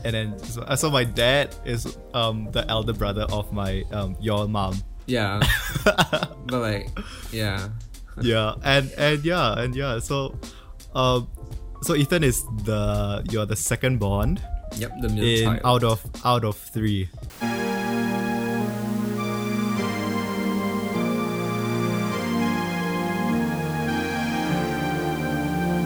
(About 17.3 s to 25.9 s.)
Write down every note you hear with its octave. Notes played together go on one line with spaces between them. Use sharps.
A#2 G3 A#3 G#5
A#2 G#3
D6
G#2 G3 A#3 C6
A#2 F3 G#3 D6
G2 F3 A#3 C6
G#5
G#5
F2 D#3 A#3
G5
D#2 D3 F3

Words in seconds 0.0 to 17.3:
And then so, so my dad is um the elder brother of my um your mom. Yeah, but like yeah. yeah, and and yeah, and yeah. So, um, so Ethan is the you're the second born. Yep, the middle in, child. Out of out of three.